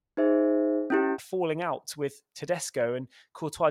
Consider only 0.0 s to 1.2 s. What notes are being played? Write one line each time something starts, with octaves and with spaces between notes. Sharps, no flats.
D#4 G#4 C5 E5
C#4 E4 G4